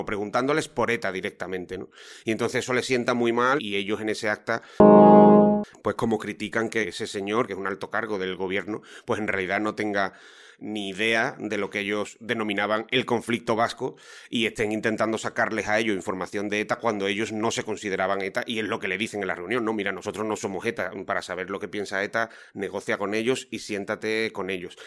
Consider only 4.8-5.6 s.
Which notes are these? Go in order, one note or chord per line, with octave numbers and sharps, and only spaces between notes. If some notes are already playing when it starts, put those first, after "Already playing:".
Already playing: F2 D#3 F#3 G#3